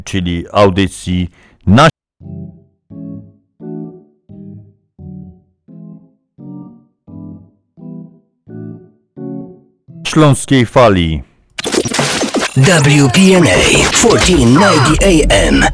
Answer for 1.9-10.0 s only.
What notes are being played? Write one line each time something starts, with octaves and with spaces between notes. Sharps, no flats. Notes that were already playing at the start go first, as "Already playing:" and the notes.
F#2 C#3 E3 G3
G#2 E3 G#3 C#4
E3 A3 D4 F#4
G#2 D#3 G3
F2 D3 F#3
E3 G#3 C4
C#3 F#3 A#3 D4
G2 E3 G#3 B3 D4
E3 G3 B3
A2 E3 A3 D4 F#4
C#3 F3 A3 C#4 F#4
C3 E3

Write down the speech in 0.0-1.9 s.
czyli audycji na